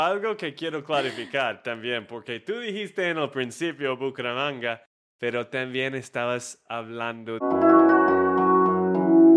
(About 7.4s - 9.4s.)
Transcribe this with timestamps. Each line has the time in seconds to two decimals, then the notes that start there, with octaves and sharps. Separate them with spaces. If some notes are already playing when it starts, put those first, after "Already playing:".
Already playing: B2 B3 C#4 F#4 G#4
7.50 F#2 E4
7.61 E4
7.69 F#4
7.79 F#3
7.89 F#4
8.08 F#2 F#4
8.38 F#3
8.66 F#2
8.95 E3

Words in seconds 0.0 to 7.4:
algo que quiero clarificar también, porque tú dijiste en el principio Bucaramanga, pero también estabas hablando